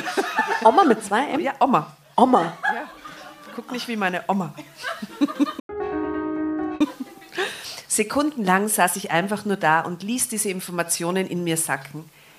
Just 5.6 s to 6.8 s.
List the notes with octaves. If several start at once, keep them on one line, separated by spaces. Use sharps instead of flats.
G#4
F#4
D#4
D#4
D#4
D#4
F#4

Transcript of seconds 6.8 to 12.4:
Sekundenlang saß ich einfach nur da und ließ diese Informationen in mir sacken.